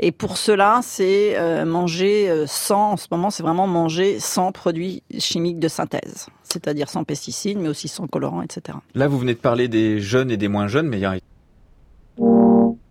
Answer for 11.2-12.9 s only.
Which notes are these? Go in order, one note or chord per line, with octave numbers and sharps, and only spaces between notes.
C2 A#2 G3 A#3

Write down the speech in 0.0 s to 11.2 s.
Et pour cela, c'est euh, manger euh, sans, en ce moment, c'est vraiment manger sans produits chimiques de synthèse c'est-à-dire sans pesticides, mais aussi sans colorants, etc. Là, vous venez de parler des jeunes et des moins jeunes, mais il y a